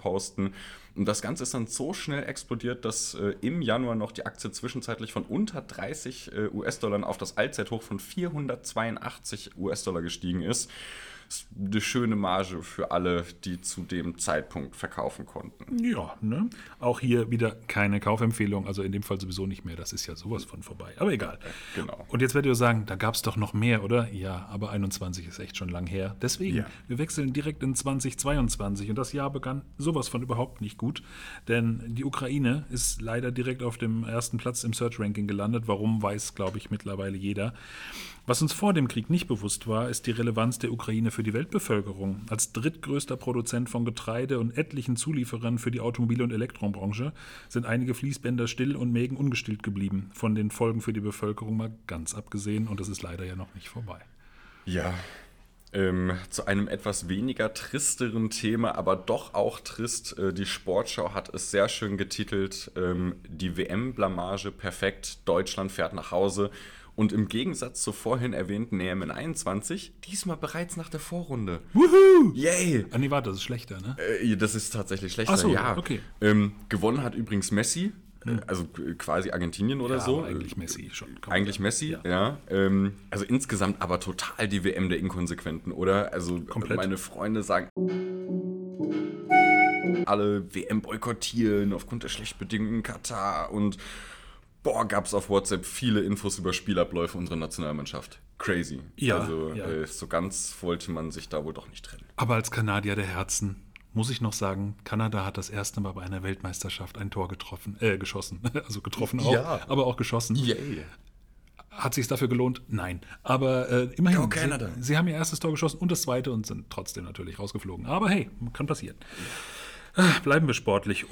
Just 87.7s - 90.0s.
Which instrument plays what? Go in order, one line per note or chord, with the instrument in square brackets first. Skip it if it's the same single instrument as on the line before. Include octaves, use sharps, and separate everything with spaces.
[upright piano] F#3 D4 F#4
F#3 D4 F#4
D#3 G#3 D4 F4
[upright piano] D#3 G#3 D4 F4 [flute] F#5
[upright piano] A#2 F#3 B3 F4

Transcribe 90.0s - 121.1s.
alle WM boykottieren aufgrund der schlechten Bedingungen in Katar und boah, gab es auf WhatsApp viele Infos über Spielabläufe unserer Nationalmannschaft. Crazy. Ja, also ja. Äh, so ganz wollte man sich da wohl doch nicht trennen. Aber als Kanadier der Herzen muss ich noch sagen, Kanada hat das erste Mal bei einer Weltmeisterschaft ein Tor getroffen, äh, geschossen. Also getroffen auch, ja. aber auch geschossen. Yay. Hat sich dafür gelohnt? Nein. Aber äh, immerhin, Go Sie, Sie, haben ihr erstes Tor geschossen und das zweite und sind trotzdem natürlich rausgeflogen. Aber hey, kann passieren. Ah, bleiben wir sportlich.